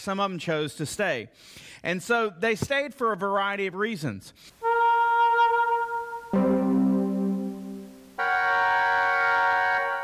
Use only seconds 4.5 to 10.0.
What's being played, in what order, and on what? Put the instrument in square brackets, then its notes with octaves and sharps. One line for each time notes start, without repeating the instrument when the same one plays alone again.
[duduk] A#4
[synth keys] G3 C4
[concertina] A#4 C#5 F#5 G5 A#5 B5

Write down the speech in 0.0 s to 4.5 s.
Some of them chose to stay. And so they stayed for a variety of reasons.